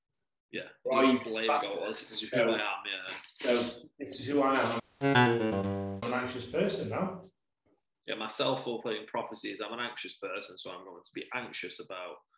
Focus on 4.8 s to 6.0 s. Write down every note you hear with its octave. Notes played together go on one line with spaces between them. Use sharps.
C#3
B2
A#2
A2
G2
G2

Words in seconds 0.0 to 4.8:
Yeah. Or are you- blame go, this is who I am, yeah. So this is who I am.